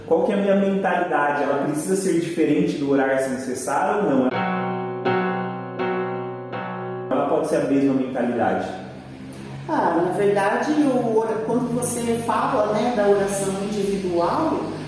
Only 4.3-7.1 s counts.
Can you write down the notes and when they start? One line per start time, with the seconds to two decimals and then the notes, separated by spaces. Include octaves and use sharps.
4.31 B2 F#3 C4
5.05 B2 F#3 C4
5.79 B2 F#3 C4
6.53 B2 F#3 C4